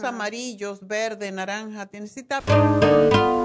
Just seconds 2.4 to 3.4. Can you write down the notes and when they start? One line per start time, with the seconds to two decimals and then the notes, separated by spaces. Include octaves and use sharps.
2.47 G#2 D4 D#4
2.82 D3 A#3 D#4
3.11 B3 F4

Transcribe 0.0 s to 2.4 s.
amarillos, verde, naranja, necesita